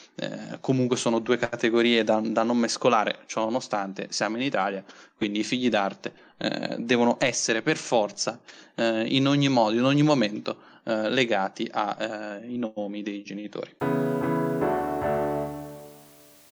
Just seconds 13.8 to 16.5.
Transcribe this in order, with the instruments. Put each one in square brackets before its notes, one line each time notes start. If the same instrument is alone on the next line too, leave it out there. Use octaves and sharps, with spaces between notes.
[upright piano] C#3 E3 B3
C#3 E3 B3
D2 D3 A3 D4 F#4
D2 D3 A3 D4 F#4